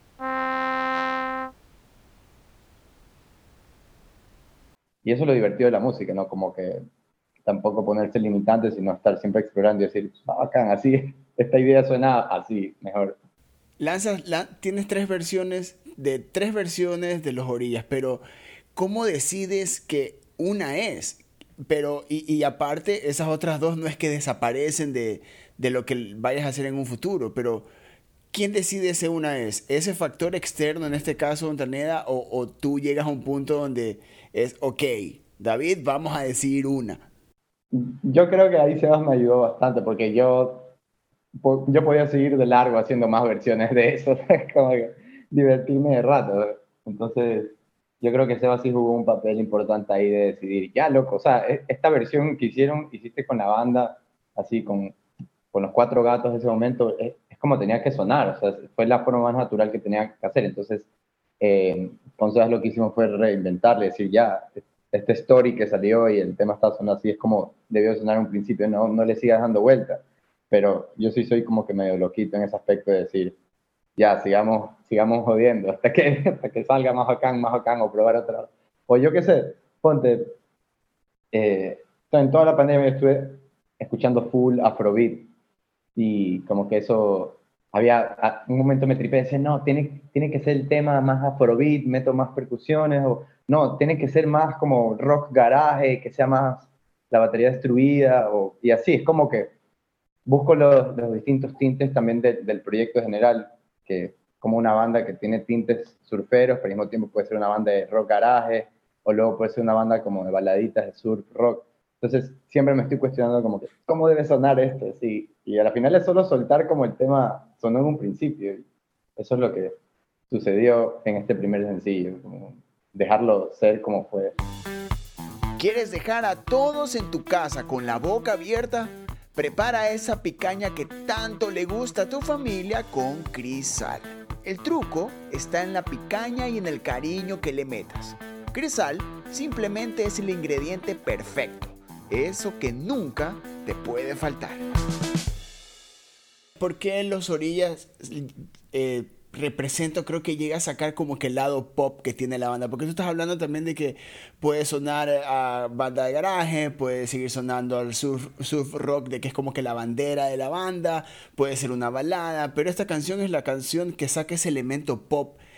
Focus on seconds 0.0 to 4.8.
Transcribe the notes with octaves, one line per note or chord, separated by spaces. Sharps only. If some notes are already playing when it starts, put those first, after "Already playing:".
C4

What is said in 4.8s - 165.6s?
Y eso es lo divertido de la música, ¿no? Como que tampoco ponerse limitantes, sino estar siempre explorando y decir, ah, bacán, así, esta idea suena así, mejor. Lanzas, la, tienes tres versiones, de tres versiones de los orillas, pero ¿cómo decides que una es? Pero, y, y aparte, esas otras dos no es que desaparecen de, de lo que vayas a hacer en un futuro, pero ¿quién decide si una es? ¿Ese factor externo, en este caso, Antoneda, o, o tú llegas a un punto donde es, ok, David, vamos a decidir una? Yo creo que ahí Sebas me ayudó bastante, porque yo yo podía seguir de largo haciendo más versiones de eso, como divertirme de rato. Entonces, yo creo que Seba sí jugó un papel importante ahí de decidir, ya loco, o sea, e, esta versión que hicieron, hiciste con la banda, así con, con los cuatro gatos de ese momento, es, como tenía que sonar, o sea, fue la forma más natural que tenía que hacer. Entonces, eh, entonces lo que hicimos fue reinventarle, decir, ya, este story que salió y el tema está sonando así, es como debió sonar un principio, no, no le sigas dando vuelta. Pero yo sí soy como que medio loquito en ese aspecto de decir, ya, sigamos, sigamos jodiendo hasta que, hasta que salga más bacán, más bacán o probar otra. O yo qué sé, ponte, eh, en toda la pandemia estuve escuchando full Afrobeat y como que eso, había, un momento me tripé decía, no, tiene, tiene que ser el tema más Afrobeat, meto más percusiones, o no, tiene que ser más como rock garaje, que sea más la batería destruida, o, y así, es como que busco los, los distintos tintes también del proyecto general que como una banda que tiene tintes surferos, pero al mismo tiempo puede ser una banda de rock garaje, o luego puede ser una banda como de baladitas de surf rock. Entonces siempre me estoy cuestionando como que, ¿cómo debe sonar esto? Sí, y a la final es solo soltar como el tema sonó en un principio. Eso es lo que sucedió en este primer sencillo, como dejarlo ser como fue. ¿Quieres dejar a todos en tu casa con la boca abierta? Prepara esa picaña que tanto le gusta a tu familia con Crisal. El truco está en la picaña y en el cariño que le metas. Crisal simplemente es el ingrediente perfecto, eso que nunca te puede faltar. ¿Por qué los orillas eh, represento, creo que llega a sacar como que el lado pop que tiene la banda. Porque tú estás hablando también de que puede sonar a banda de garaje, puede seguir sonando al surf, surf, rock, de que es como que la bandera de la banda, puede ser una balada, pero esta canción es la canción que saca ese elemento pop